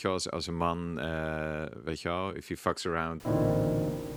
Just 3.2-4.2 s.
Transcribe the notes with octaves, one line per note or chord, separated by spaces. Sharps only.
A1 D2 A#2 D#3 C4 E4